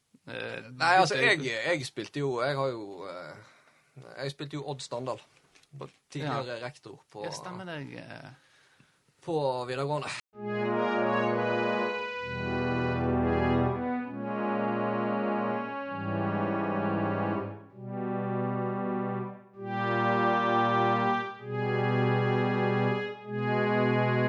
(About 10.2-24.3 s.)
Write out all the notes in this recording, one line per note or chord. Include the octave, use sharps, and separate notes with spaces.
A#2 G#3 G#4
A#4
C#5
B4
E2 B2 G3
G#4
B3
A#2 G#3 C#4
G#2 E3 G3
B2 G3
A#2 G3 G4
B2 G3 G#4
B2 G#3 G#4